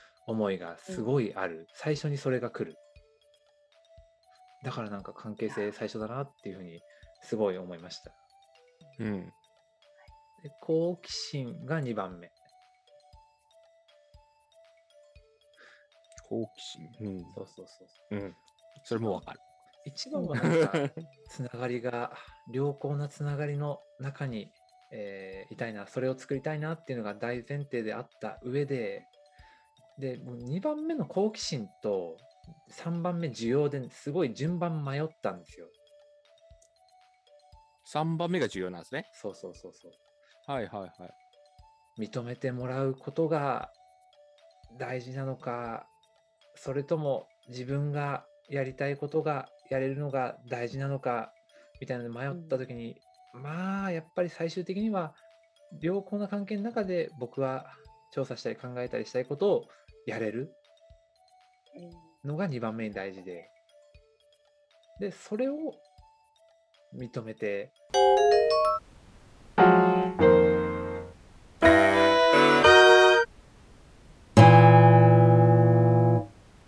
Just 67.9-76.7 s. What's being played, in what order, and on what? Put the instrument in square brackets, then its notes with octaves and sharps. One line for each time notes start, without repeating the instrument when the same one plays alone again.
[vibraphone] G4 C5 F#5 G#5
G#4 F5
A#4 D#5
D#5 C#6
E6
[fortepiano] F3 F#3 G#3 F4 F#4
F2 D#3 A#3 C5
[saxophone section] G2 [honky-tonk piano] E4 A#6
[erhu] B4
[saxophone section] D3 F#3 [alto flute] B3
[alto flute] F#4 [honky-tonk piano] A#4 [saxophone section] D#5 [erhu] G6
[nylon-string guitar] A#2 E3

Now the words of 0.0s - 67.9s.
思いがすごいある。最初にそれが来る。だからなんか関係性最初だなっていうふうにすごい思いました。うん。で好奇心が2番目。好奇心。うん。そうそうそう。うん。それもわかる。一番はなんかつながりが良好なつながりの中に、えーいたいなそれを作りたいなっていうのが大前提であった上で でもう2番目の好奇心と 3番目需要ですごい順番迷ったんですよ。3番目が重要なんですね。そうそうそうそう。はいはいはい。認めてもらうことが大事なのかそれとも自分がやりたいことがやれるのが大事なのかみたいなので迷った時に、まあやっぱり最終的には良好な関係の中で僕は調査したり考えたりしたいことをやれる のが2番目に大事で でそれを認めて